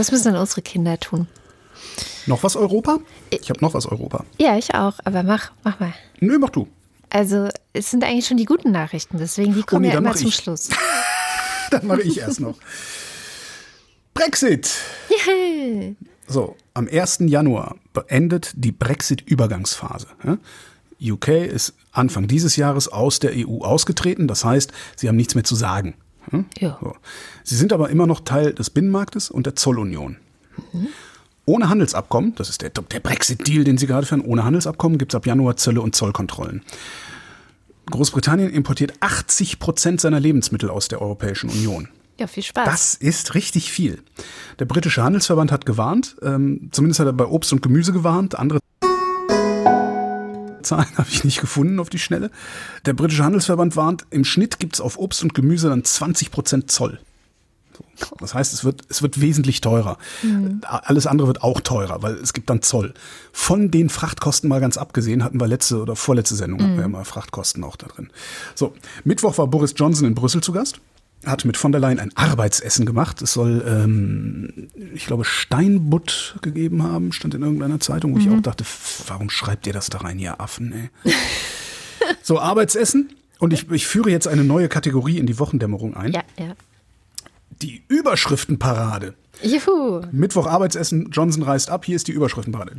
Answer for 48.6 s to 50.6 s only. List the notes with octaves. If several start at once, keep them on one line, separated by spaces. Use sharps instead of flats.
F#4
G#3 B4 E5
F#5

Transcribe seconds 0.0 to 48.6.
Das müssen dann unsere Kinder tun. Noch was Europa? Ich habe noch was Europa. Ja, ich auch, aber mach, mach mal. Nö, mach du. Also, es sind eigentlich schon die guten Nachrichten, deswegen die kommen oh nee, ja immer zum ich. Schluss. dann mache ich erst noch. Brexit. Yeah. So, am 1. Januar beendet die Brexit-Übergangsphase. UK ist Anfang dieses Jahres aus der EU ausgetreten, das heißt, sie haben nichts mehr zu sagen. Ja. So. Sie sind aber immer noch Teil des Binnenmarktes und der Zollunion. Mhm. Ohne Handelsabkommen, das ist der, der Brexit-Deal, den Sie gerade führen, ohne Handelsabkommen gibt es ab Januar Zölle und Zollkontrollen. Großbritannien importiert 80 Prozent seiner Lebensmittel aus der Europäischen Union. Ja, viel Spaß. Das ist richtig viel. Der britische Handelsverband hat gewarnt, ähm, zumindest hat er bei Obst und Gemüse gewarnt, andere